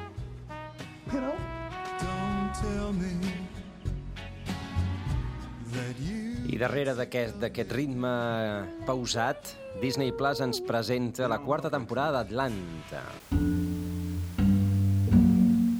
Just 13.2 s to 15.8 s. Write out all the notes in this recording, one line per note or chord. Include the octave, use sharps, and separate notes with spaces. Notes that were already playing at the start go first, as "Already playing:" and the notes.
F2 D4
G2
F#3 A#3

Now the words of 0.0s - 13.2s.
you know. Don't tell me that you I darrere d'aquest ritme pausat, Disney Plus ens presenta la quarta temporada d'Atlanta.